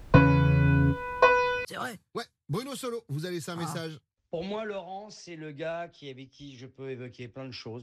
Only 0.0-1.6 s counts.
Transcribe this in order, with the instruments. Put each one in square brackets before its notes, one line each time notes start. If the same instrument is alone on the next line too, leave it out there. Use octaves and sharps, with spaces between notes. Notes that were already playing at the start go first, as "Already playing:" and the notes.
[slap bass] E2 C#3 E3 C#4 [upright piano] B4
[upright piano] B4